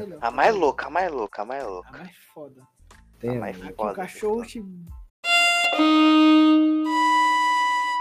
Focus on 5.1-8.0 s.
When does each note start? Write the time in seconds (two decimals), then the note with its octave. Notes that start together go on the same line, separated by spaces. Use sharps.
5.26 F5
5.75 D#4
6.89 B5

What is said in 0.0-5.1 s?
melhor. A mais louca, a mais louca, a mais A louca. mais foda. Ah? Aqui Foda, o cachorro foda. te